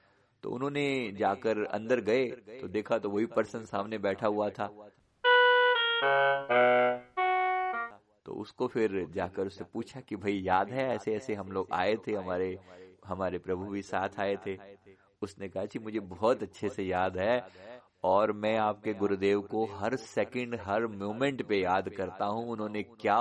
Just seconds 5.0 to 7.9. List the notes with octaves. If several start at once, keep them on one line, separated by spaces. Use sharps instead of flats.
B4
A#4
C#3
B2
F#4
A#3